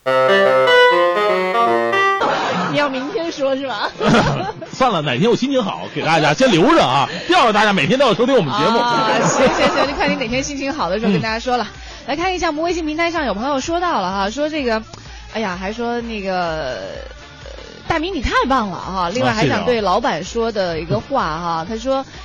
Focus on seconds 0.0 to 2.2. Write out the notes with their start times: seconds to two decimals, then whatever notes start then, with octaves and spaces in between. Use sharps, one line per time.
0.06 C3
0.28 G3
0.45 C3
0.67 B4
0.92 F3
1.16 G#3
1.29 F#3
1.54 A#3
1.66 A#2
1.92 G4